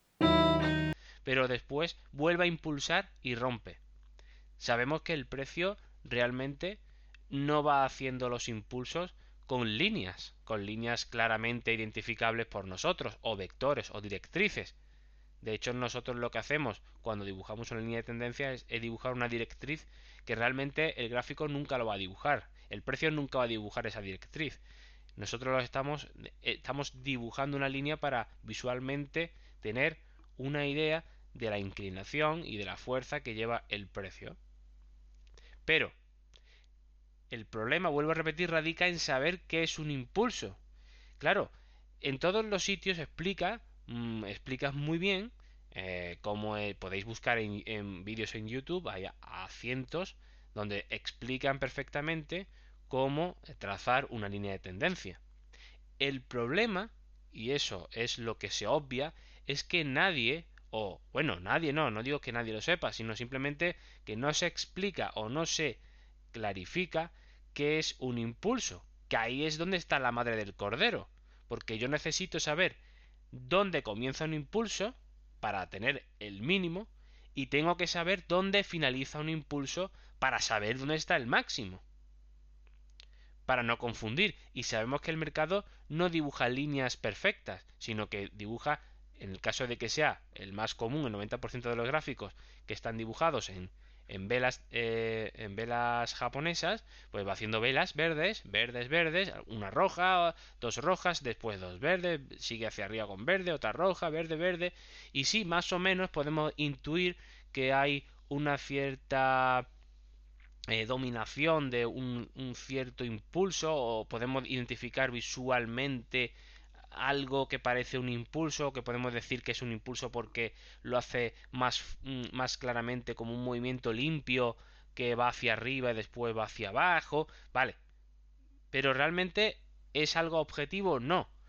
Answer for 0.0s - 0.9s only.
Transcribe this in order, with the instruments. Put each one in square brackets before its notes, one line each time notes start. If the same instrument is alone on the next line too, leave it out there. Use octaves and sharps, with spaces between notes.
[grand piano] D#2 D#3 F#3 [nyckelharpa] E4
[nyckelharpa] D#4